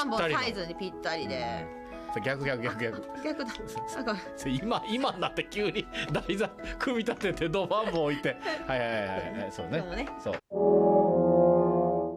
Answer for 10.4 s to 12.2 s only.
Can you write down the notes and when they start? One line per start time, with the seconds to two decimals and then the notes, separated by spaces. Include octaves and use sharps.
10.52 E2 F#3 G#3 D5
11.05 E2 F3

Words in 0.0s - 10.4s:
イズにぴったりの逆逆逆逆。逆だ。なん。かそれ今今になって急に台座組み立ててドバンボ置いて。はいはいはいはいそうね。どうもねそう。